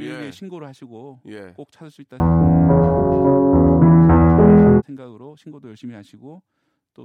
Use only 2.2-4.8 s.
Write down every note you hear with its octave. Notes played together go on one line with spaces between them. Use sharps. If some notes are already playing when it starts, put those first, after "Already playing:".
Already playing: E2
F#1
C#3
F#3
C#3
E2
E3
E2
G#3
B2